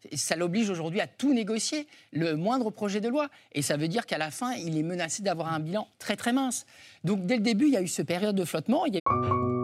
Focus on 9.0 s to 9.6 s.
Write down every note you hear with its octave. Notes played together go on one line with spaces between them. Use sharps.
C#6
B2 D6
B2 C#6
B2